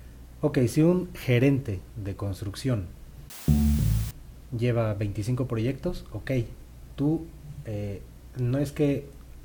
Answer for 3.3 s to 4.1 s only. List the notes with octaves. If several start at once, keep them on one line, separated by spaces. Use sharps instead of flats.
D2
A1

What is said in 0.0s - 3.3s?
ok, si un gerente de construcción